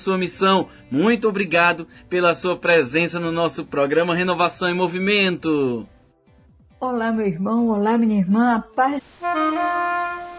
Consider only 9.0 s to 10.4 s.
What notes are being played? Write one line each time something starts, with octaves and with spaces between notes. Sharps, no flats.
F4
D#4
D#4
F4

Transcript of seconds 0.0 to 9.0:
sua missão. Muito obrigado pela sua presença no nosso programa Renovação em Movimento. Olá, meu irmão, olá, minha irmã, a paz